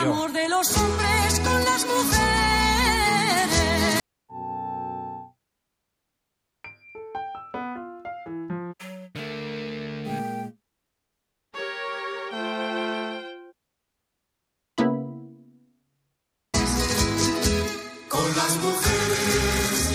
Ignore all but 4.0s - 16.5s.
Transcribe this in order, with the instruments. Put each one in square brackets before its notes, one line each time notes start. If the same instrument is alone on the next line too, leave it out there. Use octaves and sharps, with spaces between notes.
[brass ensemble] F#2 B2 A4 G5 A5
[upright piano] D7
A4
G5
E6
B3
F4
F5
E3
F3
[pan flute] F#3
[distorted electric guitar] D3 A3 [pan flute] A#4
[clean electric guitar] A#2 G#3 [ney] G5
[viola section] G4 A#4 C#5
[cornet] A3 [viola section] F4 C5 G5
[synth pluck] C#3 A#3 B3 E4 B5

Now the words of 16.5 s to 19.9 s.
Con.